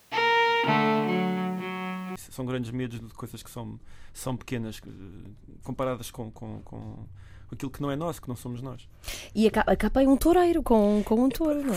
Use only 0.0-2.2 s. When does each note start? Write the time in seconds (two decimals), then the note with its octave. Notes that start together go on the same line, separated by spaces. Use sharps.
0.12 A#4
0.64 D3 A3
1.06 F#3
1.58 F#3